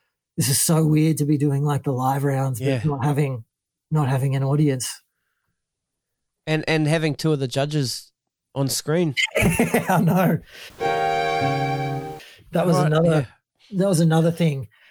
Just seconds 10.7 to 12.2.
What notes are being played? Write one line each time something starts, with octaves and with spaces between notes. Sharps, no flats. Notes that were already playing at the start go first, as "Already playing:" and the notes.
D#3 G4 A#4 C#5 F5 G5
C#3